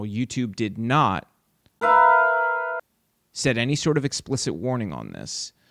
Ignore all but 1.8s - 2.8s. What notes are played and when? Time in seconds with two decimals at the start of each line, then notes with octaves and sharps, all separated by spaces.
1.81 A#4 B4 E5 F5